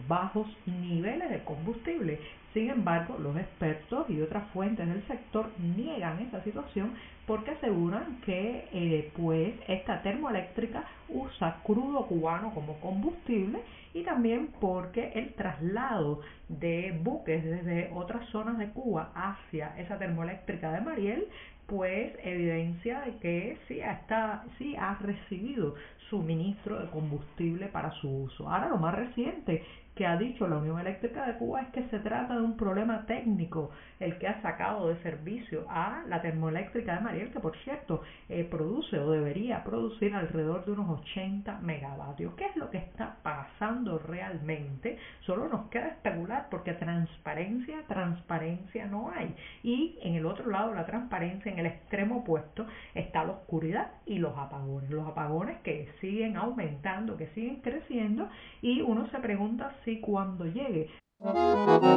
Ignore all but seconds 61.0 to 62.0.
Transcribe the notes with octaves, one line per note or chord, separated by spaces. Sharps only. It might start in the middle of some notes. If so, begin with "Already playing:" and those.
G3 A3
E2 F4 G#4 F5
G#3 B4
E3 A#3 F#4 G#4 B4
D#3 F#3 C4 F#4 A#5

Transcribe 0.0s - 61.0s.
bajos niveles de combustible. Sin embargo, los expertos y otras fuentes del sector niegan esa situación porque aseguran que eh, pues esta termoeléctrica usa crudo cubano como combustible y también porque el traslado de buques desde otras zonas de Cuba hacia esa termoeléctrica de Mariel pues de que sí, sí ha recibido suministro de combustible para su uso. Ahora lo más reciente que ha dicho la Unión Eléctrica de Cuba es que se trata de un problema técnico el que ha sacado de servicio a la termoeléctrica de Mariel, que por cierto eh, produce o debería producir alrededor de unos 80 megavatios. ¿Qué es lo que está pasando realmente? Solo nos queda especular porque transparencia, transparencia no hay. Y en el otro lado, la transparencia, en el extremo opuesto, está la oscuridad y los apagones. Los apagones que siguen aumentando, que siguen creciendo y uno se pregunta si cuando llegue